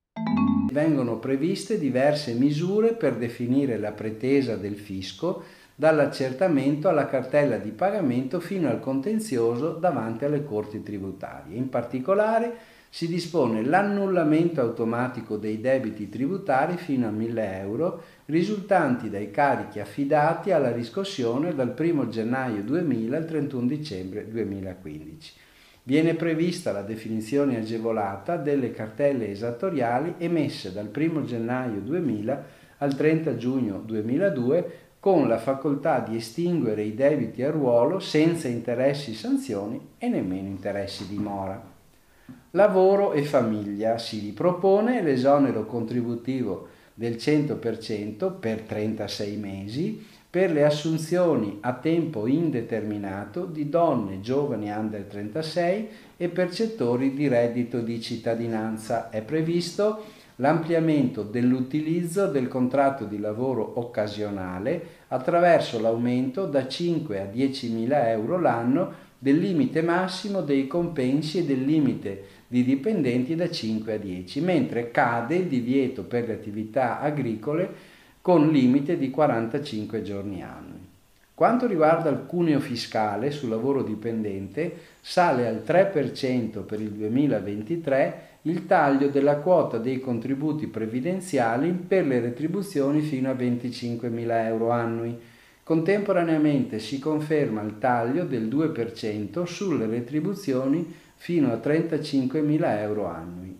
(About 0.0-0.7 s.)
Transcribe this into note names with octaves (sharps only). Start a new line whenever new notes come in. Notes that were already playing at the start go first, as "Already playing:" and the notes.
E3 A3
G#3 B3
F#2
A3 C#4
A3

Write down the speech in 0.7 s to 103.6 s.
Vengono previste diverse misure per definire la pretesa del fisco dall'accertamento alla cartella di pagamento fino al contenzioso davanti alle corti tributarie. In particolare si dispone l'annullamento automatico dei debiti tributari fino a 1000 euro risultanti dai carichi affidati alla riscossione dal 1 gennaio 2000 al 31 dicembre 2015. Viene prevista la definizione agevolata delle cartelle esattoriali emesse dal 1 gennaio 2000 al 30 giugno 2002 con la facoltà di estinguere i debiti a ruolo senza interessi, sanzioni e nemmeno interessi di mora. Lavoro e famiglia si ripropone l'esonero contributivo del 100% per 36 mesi per le assunzioni a tempo indeterminato di donne giovani under 36 e percettori di reddito di cittadinanza. È previsto l'ampliamento dell'utilizzo del contratto di lavoro occasionale attraverso l'aumento da 5 a 10 mila euro l'anno del limite massimo dei compensi e del limite di dipendenti da 5 a 10, mentre cade il divieto per le attività agricole con limite di 45 giorni annui. Quanto riguarda il cuneo fiscale sul lavoro dipendente, sale al 3% per il 2023 il taglio della quota dei contributi previdenziali per le retribuzioni fino a 25.000 euro annui, Contemporaneamente si conferma il taglio del 2% sulle retribuzioni fino a 35.000 euro annui.